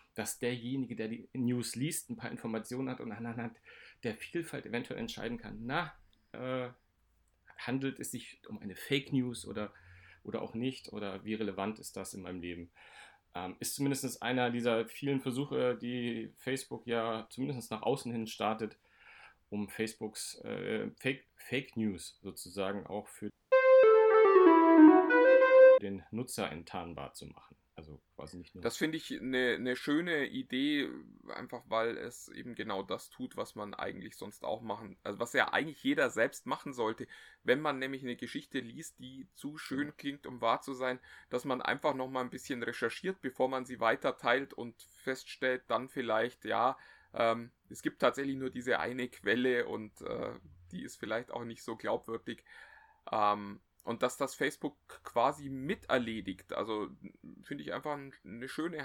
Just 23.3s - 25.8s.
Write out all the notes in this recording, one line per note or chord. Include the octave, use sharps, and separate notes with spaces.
C5
A4
G4
A4
G4
F#4
E4
D#4
F#4
B4
C5
C5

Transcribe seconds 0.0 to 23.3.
dass derjenige, der die News liest, ein paar Informationen hat und anhand der Vielfalt eventuell entscheiden kann, na, äh, handelt es sich um eine Fake News oder, oder auch nicht oder wie relevant ist das in meinem Leben. Ähm, ist zumindest einer dieser vielen Versuche, die Facebook ja zumindest nach außen hin startet, um Facebooks äh, Fake, Fake News sozusagen auch für